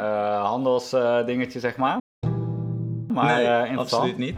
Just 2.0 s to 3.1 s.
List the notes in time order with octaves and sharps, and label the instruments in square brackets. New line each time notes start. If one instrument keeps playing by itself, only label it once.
[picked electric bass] A#2 D#3 E3 G3